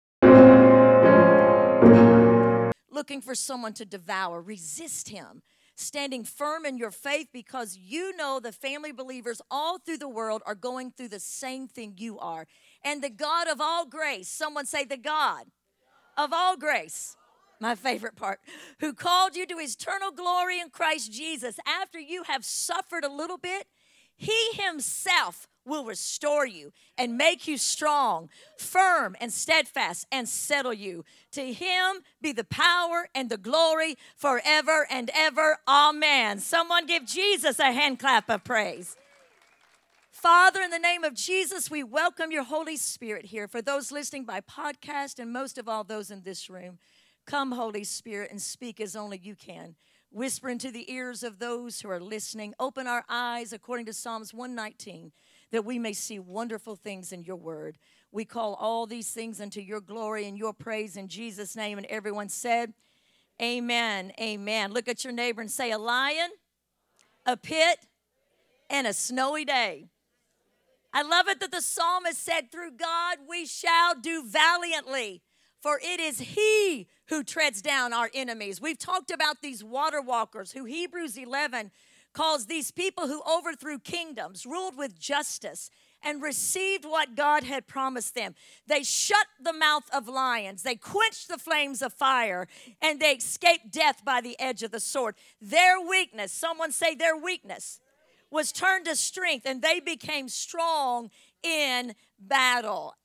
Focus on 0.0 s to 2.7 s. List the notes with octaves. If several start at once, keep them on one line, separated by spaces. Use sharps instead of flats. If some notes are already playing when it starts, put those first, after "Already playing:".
A#2 G#3 C4 C#4 F#4
F3 G#3 C#4
A#2 F#3 A#3 C#4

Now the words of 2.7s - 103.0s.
looking for someone to devour. Resist him, standing firm in your faith because you know the family believers all through the world are going through the same thing you are. And the God of all grace, someone say, the God of all grace my favorite part, who called you to eternal glory in Christ Jesus. After you have suffered a little bit, he himself will restore you and make you strong, firm, and steadfast and settle you. To him be the power and the glory forever and ever. Amen. Someone give Jesus a hand clap of praise. Father, in the name of Jesus, we welcome your Holy Spirit here for those listening by podcast and most of all those in this room. Come, Holy Spirit, and speak as only you can. Whisper into the ears of those who are listening. Open our eyes, according to Psalms 119, that we may see wonderful things in your word. We call all these things unto your glory and your praise in Jesus' name. And everyone said, Amen. Amen. Look at your neighbor and say, A lion, a pit, and a snowy day. I love it that the psalmist said, Through God we shall do valiantly for it is He who treads down our enemies. We've talked about these water walkers who Hebrews 11 calls these people who overthrew kingdoms, ruled with justice, and received what God had promised them. They shut the mouth of lions, they quenched the flames of fire, and they escaped death by the edge of the sword. Their weakness, someone say their weakness, was turned to strength, and they became strong in battle.